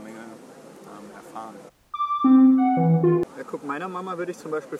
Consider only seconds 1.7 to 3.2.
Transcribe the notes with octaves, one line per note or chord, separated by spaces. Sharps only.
D6
C4
F#5
E3
F4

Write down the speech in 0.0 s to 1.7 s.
Menge ähm, erfahren.